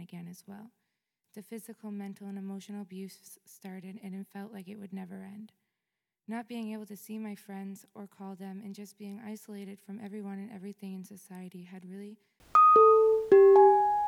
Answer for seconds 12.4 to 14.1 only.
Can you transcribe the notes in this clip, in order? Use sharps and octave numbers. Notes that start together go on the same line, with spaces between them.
D#6
A4
G4
G#5